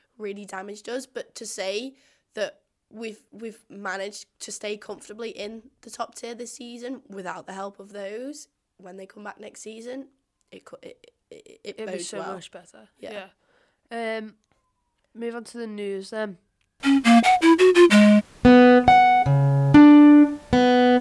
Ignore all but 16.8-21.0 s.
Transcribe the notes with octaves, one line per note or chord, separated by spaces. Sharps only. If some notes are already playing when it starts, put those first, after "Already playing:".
C#4
A#3
F#5
E4
F#4
F4
G#3
B3
F#5
C#3
D4
B3